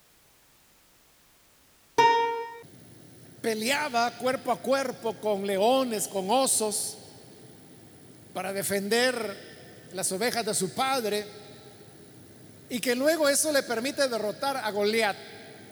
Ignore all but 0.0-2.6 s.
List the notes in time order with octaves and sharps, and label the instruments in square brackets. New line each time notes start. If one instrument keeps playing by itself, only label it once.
[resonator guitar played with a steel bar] A#4